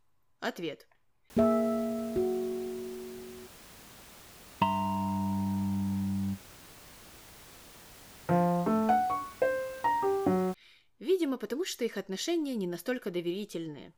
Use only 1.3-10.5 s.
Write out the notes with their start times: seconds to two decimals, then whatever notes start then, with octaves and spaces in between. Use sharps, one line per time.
1.37 A#3 G#4 E5
2.16 F#4
4.62 G2 E5 A#5 C6
8.29 F3
8.66 A3
8.89 F#5
9.10 C#6
9.42 C5
9.84 A#5
10.02 G4
10.26 F#3